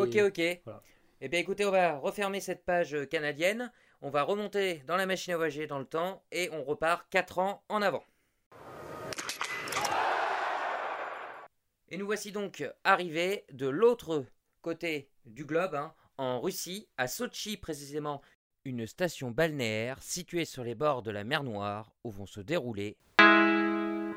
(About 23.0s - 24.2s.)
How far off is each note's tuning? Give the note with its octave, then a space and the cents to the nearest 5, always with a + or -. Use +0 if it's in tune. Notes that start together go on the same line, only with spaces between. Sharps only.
G#3 +0 E4 +0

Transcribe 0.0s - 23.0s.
Ok, ok. Voilà. Eh bien écoutez, on va refermer cette page euh, canadienne, on va remonter dans la machine à voyager dans le temps et on repart 4 ans en avant. Et nous voici donc arrivés de l'autre côté du globe, hein, en Russie, à Sochi précisément, une station balnéaire située sur les bords de la mer Noire où vont se dérouler